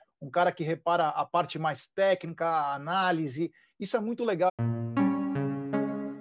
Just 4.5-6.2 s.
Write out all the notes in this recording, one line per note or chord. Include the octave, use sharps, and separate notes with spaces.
A#2
G3 C#4
C#3
G#3 C#4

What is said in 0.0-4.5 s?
Um cara que repara a parte mais técnica, a análise. Isso é muito legal.